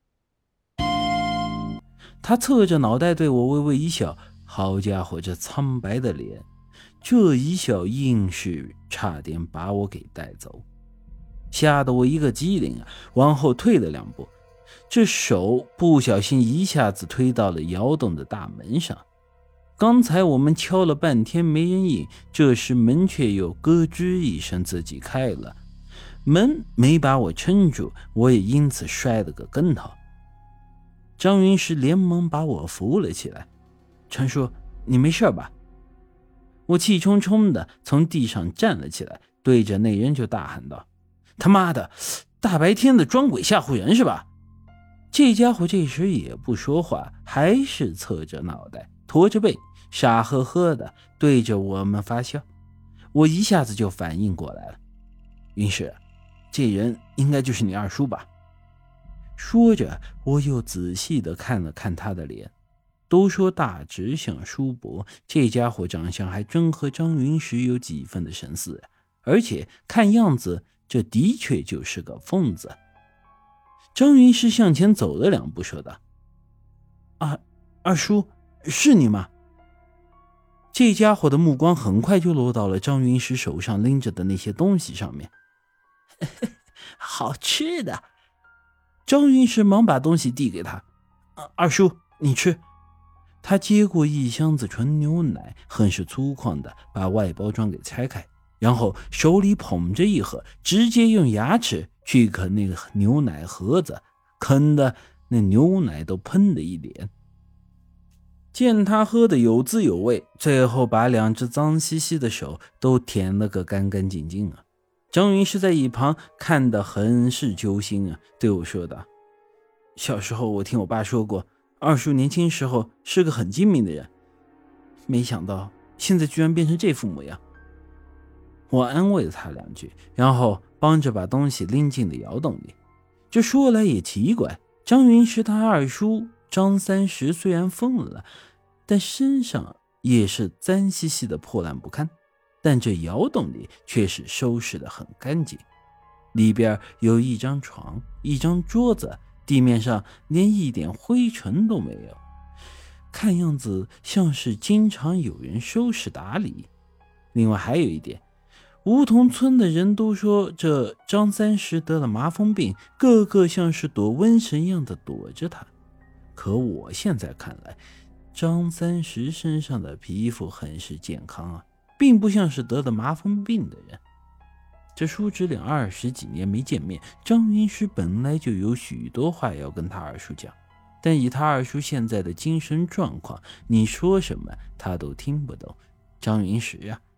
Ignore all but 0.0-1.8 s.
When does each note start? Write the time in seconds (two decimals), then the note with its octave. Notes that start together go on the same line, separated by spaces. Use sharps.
0.79 A1 D4 F5 C6